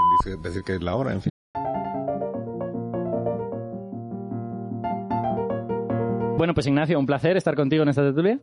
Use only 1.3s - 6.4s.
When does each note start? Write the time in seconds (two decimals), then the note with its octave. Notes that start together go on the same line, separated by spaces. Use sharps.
1.55 C#3 F5 A5
1.65 E5 G5
1.74 G3 F5 A5
1.84 F5 A5
1.94 C#3 E5 G5
2.08 D5 F5
2.14 G3
2.21 A#4 D5
2.34 A#2 C#5
2.46 A#4
2.53 F3
2.61 C#5
2.73 A#2 A#4
2.93 F3 C#5
3.05 E5
3.12 A#2 A#4 D5
3.26 A#4 D5
3.32 G3
3.39 A#4
3.52 A#2 C#5
3.72 G3
3.92 A#2
4.11 G3
4.31 A#2
4.51 G3
4.71 A#2
4.84 F5 A5
4.90 G3
5.10 A#2 F5 A5
5.23 E5 G5
5.30 G3
5.37 A#4
5.50 A#2 C#5
5.69 G3 A#4
5.90 A#2 C#5
5.99 A#4
6.09 G3
6.20 A#4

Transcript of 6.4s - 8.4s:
Bueno, pues Ignacio, un placer estar contigo en esta tertulia.